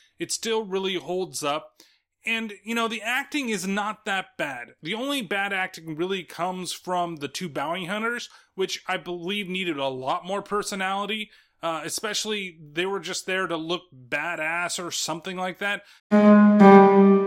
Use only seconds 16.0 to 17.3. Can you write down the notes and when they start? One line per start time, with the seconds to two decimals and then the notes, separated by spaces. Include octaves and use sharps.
16.12 G#3
16.60 G3